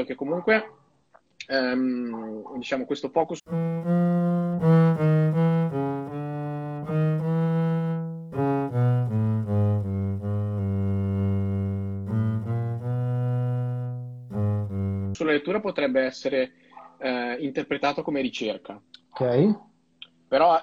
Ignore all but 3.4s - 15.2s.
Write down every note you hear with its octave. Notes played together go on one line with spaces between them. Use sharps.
E3
F3
E3
D#3
E3
C#3
D3
D#3
E3
C#3
B2
A2
G#2
G2
G#2
G2
A2
A#2
B2
G#2
G2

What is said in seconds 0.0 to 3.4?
che comunque ehm, diciamo, questo focus